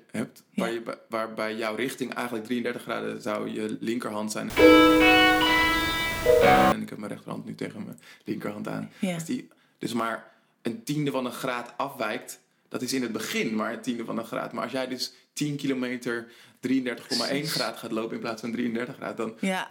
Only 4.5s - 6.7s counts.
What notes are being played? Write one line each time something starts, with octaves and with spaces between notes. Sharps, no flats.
D#4 E4 A4 B4
F#4
E5 B5
A#4 B4 D#5
C2 C#5 F#5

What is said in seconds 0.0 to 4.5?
hebt... Ja. Waar je, bij- waarbij jouw richting eigenlijk 33 graden zou je linkerhand zijn...